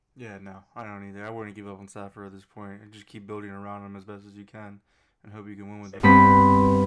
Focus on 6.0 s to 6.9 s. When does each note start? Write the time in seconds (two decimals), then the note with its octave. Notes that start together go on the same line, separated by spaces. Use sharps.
6.03 G2 B3 C4 B6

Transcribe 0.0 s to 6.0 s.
Yeah, no, I don't either. I wouldn't give up on Stafford at this point and just keep building around him as best as you can and hope you can win with Same.